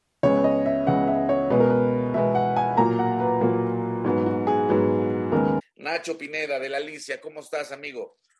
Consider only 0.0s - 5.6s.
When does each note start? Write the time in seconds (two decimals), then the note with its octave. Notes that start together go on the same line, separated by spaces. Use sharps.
0.23 C#2 C#3 G#3 B3 C#5
0.44 D#5
0.66 E5
0.87 C#2 C#3 G#3 B3 F#5
1.08 E5
1.29 C#5
1.50 B2 G#3 B3 B4
1.60 A#4
1.70 B4
2.14 B2 G#3 B3 E5
2.35 F#5
2.56 G#5
2.77 A#2 F#3 A#3 A#5
2.99 F#5
3.20 B4
3.41 A#2 F#3 A#3
4.04 G#2 F#3 B3
4.26 F#4
4.47 G#4
4.69 G#2 F#3 B3
5.32 D#2 C#3 G#3 B3 A#4